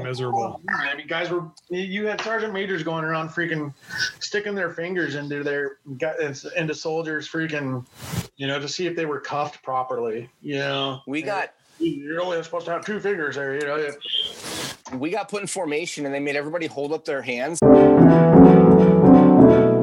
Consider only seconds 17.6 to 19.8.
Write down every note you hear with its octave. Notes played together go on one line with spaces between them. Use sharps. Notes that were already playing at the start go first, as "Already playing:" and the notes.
D3 A3 C4 G4 D5
E3 B3 E4
F#2 E3 A3 C4 F#4
F#2 E3 A3
D3 F#3 C4
B2 A3 E4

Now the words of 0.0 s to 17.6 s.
miserable. I mean, guys were you had sergeant majors going around freaking sticking their fingers into their into soldiers freaking, you know, to see if they were cuffed properly. You know, We got you're only supposed to have two fingers there. You know, we got put in formation and they made everybody hold up their hands